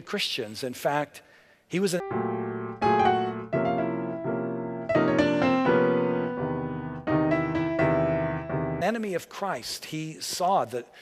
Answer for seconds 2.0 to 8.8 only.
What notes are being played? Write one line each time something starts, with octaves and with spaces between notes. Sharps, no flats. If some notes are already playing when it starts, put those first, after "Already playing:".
Already playing: G4 G5
A#2 F#3 A3
A#2 F#3 A3 G#4 G#5
G5
F#4 F#5
C3 F3 A#3 C#4 E5
F5
E4 E5
C3 F3 A#3 C#4
E5
C3 F3 A#3 C#4 D#4 D#5
C#5
D4 D5
C4 C5
C3 F3 A#3 B3 C#4 B4
E2 C3 D#3
E2 C3 D#3 D#4 D#5
E4 E5
E4 E5
E2 C3 D#3 E4 E5
E2 C3 D#3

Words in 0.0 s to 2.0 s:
Christians. In fact, he was an